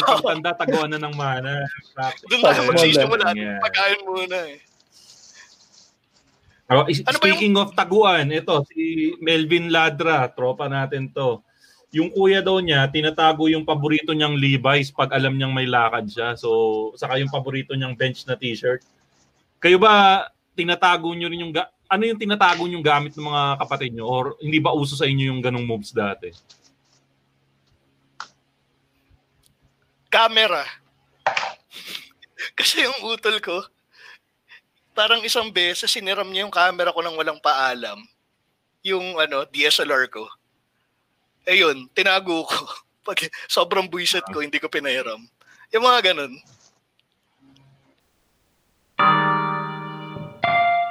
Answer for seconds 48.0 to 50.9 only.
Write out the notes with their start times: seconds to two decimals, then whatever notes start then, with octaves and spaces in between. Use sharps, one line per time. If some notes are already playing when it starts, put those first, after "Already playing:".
48.99 D#3 G3 G#3 D5
50.44 F5 D6